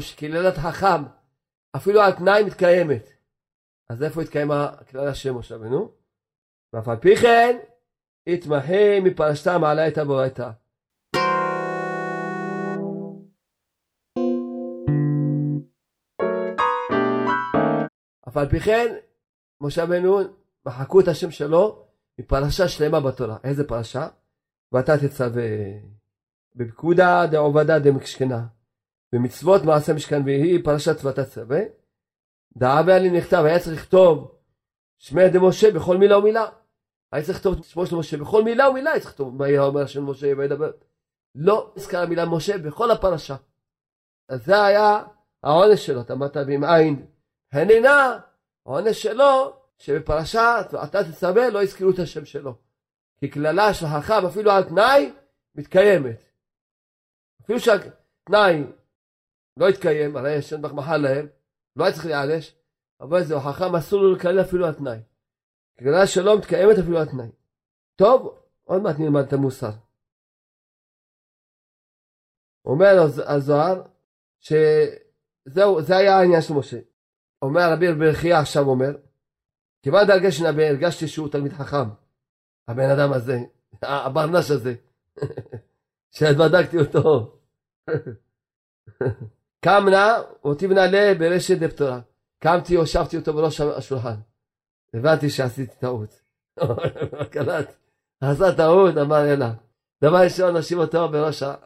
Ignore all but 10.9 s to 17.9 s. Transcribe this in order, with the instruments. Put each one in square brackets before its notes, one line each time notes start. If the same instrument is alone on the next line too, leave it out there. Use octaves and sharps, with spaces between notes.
[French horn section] E3 G3 [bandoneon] F#4 [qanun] A#4 C5
[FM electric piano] B3 F4 C5
[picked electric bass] D3
[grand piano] F#3 A3 A#4 C#5
B4 A#5 C6 C#6 D#6 G#6
B2 A3 D4 G4
B5 C#6 E6 F#6 G6
D#3 A3 A#3 C#4 D#4